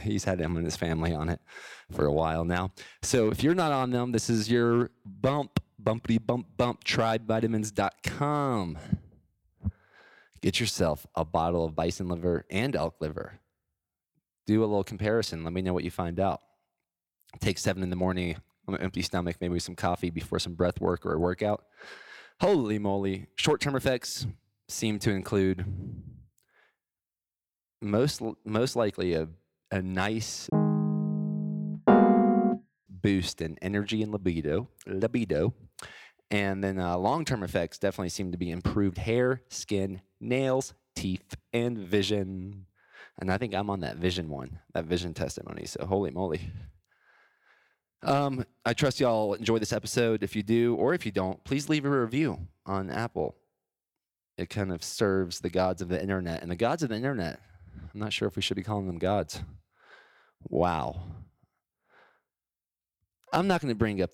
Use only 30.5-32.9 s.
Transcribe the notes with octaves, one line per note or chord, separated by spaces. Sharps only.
D#3 G#3
G3 G#3 A#3 B3 F#4 F5